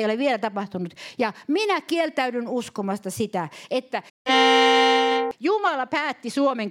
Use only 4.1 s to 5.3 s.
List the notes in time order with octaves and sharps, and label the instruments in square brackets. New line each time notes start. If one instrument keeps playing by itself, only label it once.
[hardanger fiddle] C4 A#4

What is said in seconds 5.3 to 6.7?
Jumala päätti Suomen